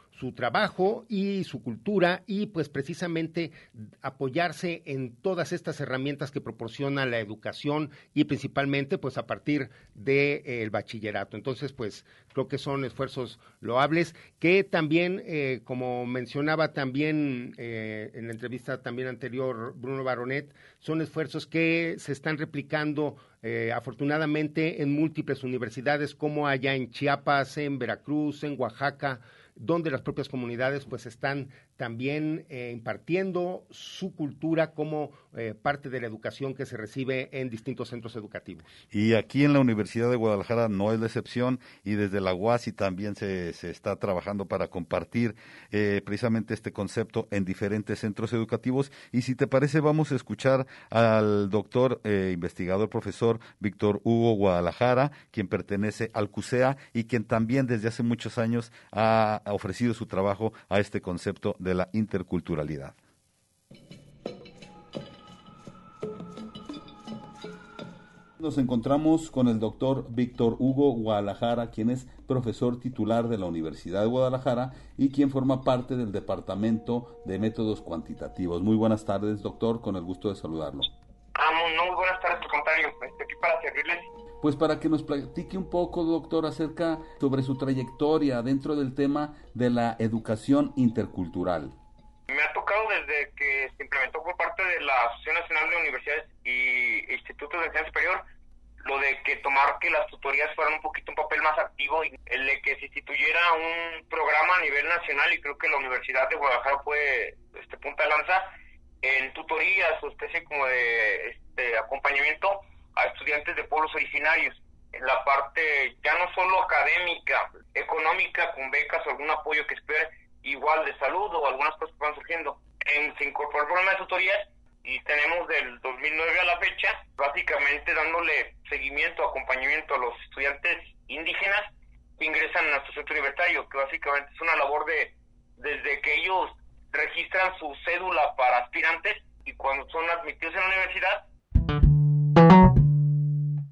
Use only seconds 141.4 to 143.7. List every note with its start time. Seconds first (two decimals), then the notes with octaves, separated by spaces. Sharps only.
141.55 E3
141.68 D3
141.83 D3
142.36 E3
142.50 F#3
142.62 C3
142.76 D3